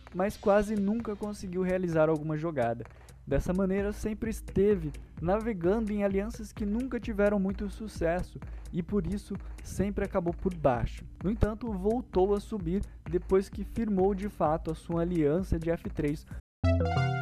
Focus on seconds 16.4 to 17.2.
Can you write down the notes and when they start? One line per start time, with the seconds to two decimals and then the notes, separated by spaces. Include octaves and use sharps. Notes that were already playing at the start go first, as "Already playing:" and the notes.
16.64 F2 E5
16.80 E3 F5
16.91 F#5
16.96 C3 F5